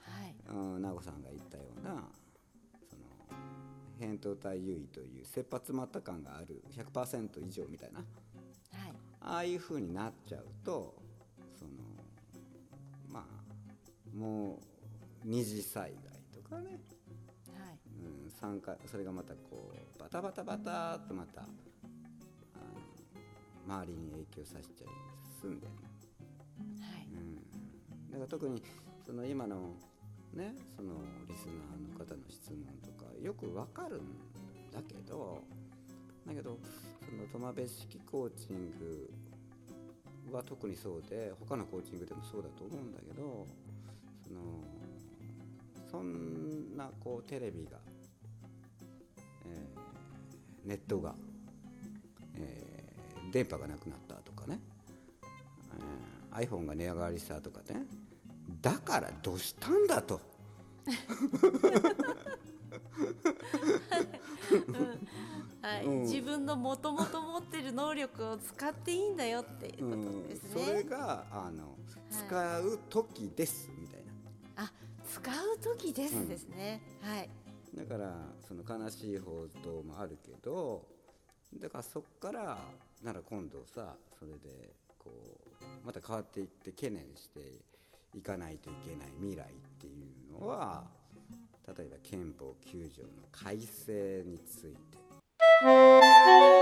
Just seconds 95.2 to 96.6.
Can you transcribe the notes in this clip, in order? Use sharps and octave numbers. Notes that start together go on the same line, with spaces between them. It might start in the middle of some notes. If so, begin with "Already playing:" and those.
E5
C4
A5
F#4
C#5